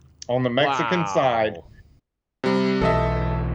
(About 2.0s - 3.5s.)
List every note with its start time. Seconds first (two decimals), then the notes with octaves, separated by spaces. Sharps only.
2.44 C3 G3
2.82 B1 E3 A4 D#5 E5